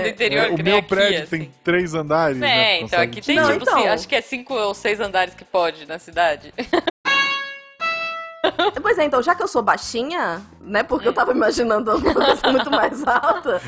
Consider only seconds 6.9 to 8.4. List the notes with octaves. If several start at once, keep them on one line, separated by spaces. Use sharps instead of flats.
C#5
E5